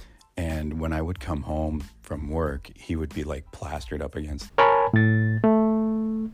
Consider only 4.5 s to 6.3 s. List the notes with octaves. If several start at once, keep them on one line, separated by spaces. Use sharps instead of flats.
A#4 C#5 G#5 A5 B5
A2 A6
A3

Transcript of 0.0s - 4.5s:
and when I would come home from work, he would be like plastered up against